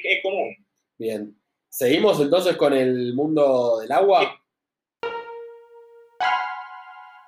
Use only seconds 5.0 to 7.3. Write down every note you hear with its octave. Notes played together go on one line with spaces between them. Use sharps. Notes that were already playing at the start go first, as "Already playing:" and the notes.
A#4
F#5 G#5 B5 C6 F6